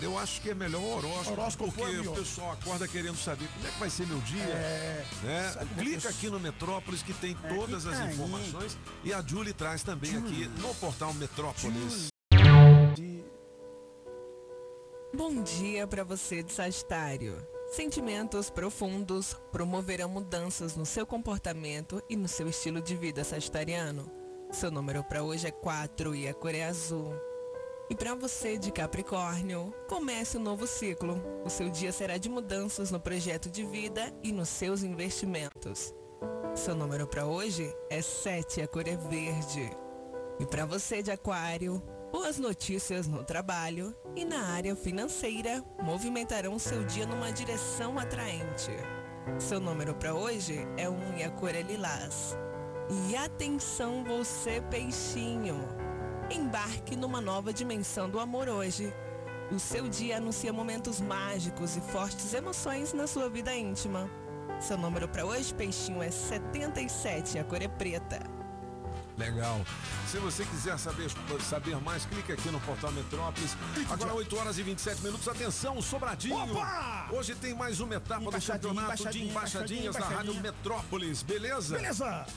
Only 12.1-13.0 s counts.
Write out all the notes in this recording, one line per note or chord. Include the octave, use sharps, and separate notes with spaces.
F#2
G2
D3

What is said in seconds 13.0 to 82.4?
Julie. Bom dia para você de Sagitário. Sentimentos profundos promoverão mudanças no seu comportamento e no seu estilo de vida sagitariano. Seu número para hoje é 4 e a cor é azul. E para você de Capricórnio, comece um novo ciclo. O seu dia será de mudanças no projeto de vida e nos seus investimentos. Seu número para hoje é 7 e a cor é verde. E para você de Aquário, boas notícias no trabalho e na área financeira movimentarão seu dia numa direção atraente. Seu número para hoje é 1 e a cor é lilás. E atenção você peixinho, embarque numa nova dimensão do amor hoje. O seu dia anuncia momentos mágicos e fortes emoções na sua vida íntima. Seu número para hoje, peixinho, é 77 e a cor é preta. Legal. Se você quiser saber, saber mais, clique aqui no portal Metrópolis. Agora 8 horas e 27 minutos. Atenção, Sobradinho. Opa! Hoje tem mais uma etapa do campeonato de embaixadinha, embaixadinhas da Rádio. Metrópolis, beleza? Beleza.